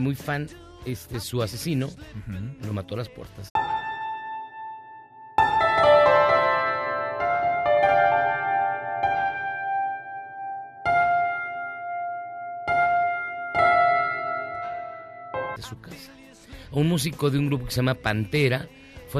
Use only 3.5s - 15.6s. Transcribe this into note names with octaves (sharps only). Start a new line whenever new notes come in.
A5
A5
E5
E5
D5
C5
E5
F5
F5
D5
G5
F5
A5
G5
F5
F5
F5
E5
C5